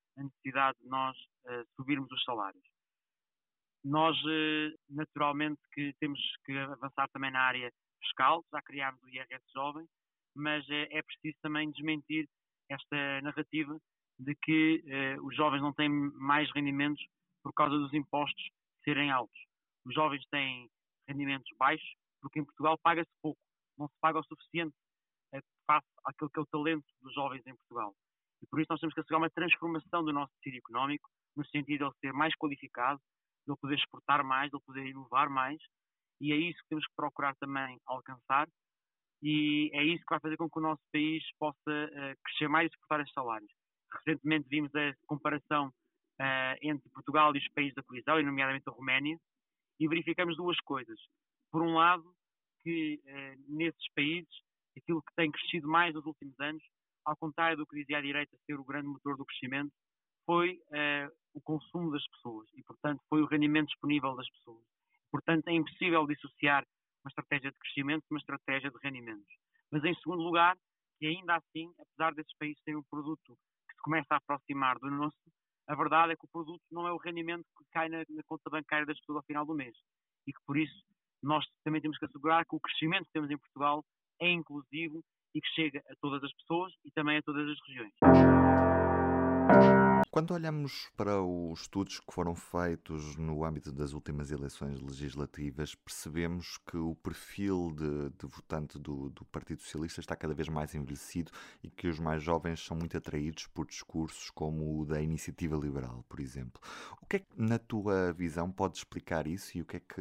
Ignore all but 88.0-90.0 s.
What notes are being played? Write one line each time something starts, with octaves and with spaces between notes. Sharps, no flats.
F1 F2 C3
C2 C3 G3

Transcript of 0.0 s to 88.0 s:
a necessidade de nós uh, subirmos os salários. Nós, uh, naturalmente, que temos que avançar também na área fiscal, já criámos o IRS jovem, mas uh, é preciso também desmentir esta narrativa de que os jovens não têm mais rendimentos por causa dos impostos serem altos. Os jovens têm rendimentos baixos porque em Portugal paga-se pouco não se paga o suficiente eh, face àquele que é o talento dos jovens em Portugal. E por isso nós temos que assegurar uma transformação do nosso tecido económico, no sentido de ele ser mais qualificado, de ele poder exportar mais, de ele poder inovar mais, e é isso que temos que procurar também alcançar, e é isso que vai fazer com que o nosso país possa uh, crescer mais e suportar estes salários. Recentemente vimos a comparação uh, entre Portugal e os países da colisão, nomeadamente a Roménia, e verificamos duas coisas. Por um lado, que uh, nesses países, aquilo que tem crescido mais nos últimos anos, ao contrário do que dizia a direita ser o grande motor do crescimento, foi uh, o consumo das pessoas e, portanto, foi o rendimento disponível das pessoas. Portanto, é impossível dissociar uma estratégia de crescimento de uma estratégia de rendimentos. Mas, em segundo lugar, que ainda assim, apesar desses países terem um produto que se começa a aproximar do nosso, a verdade é que o produto não é o rendimento que cai na, na conta bancária das pessoas ao final do mês. E que, por isso, nós também temos que assegurar que o crescimento que temos em Portugal é inclusivo e que chega a todas as pessoas e também a todas as regiões.